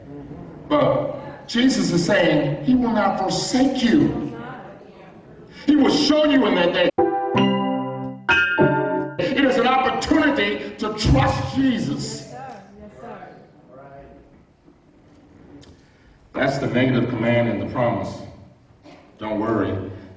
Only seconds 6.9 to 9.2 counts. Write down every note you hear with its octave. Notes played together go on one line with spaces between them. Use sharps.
E4 F4 G4 B4
C3 G3 B5 B6 F7
F6 G6 A6 D#7 F7 F#7
C#3 F#3 D4 D#4 A5